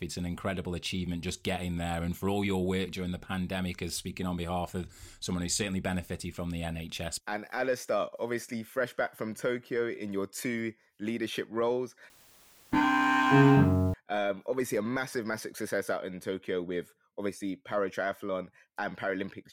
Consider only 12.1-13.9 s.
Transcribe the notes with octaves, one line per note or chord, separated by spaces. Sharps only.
C3 D4
C#3
F#2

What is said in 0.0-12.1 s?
It's an incredible achievement just getting there and for all your work during the pandemic as speaking on behalf of someone who's certainly benefited from the NHS. And Alasdair, obviously fresh back from Tokyo in your two leadership roles.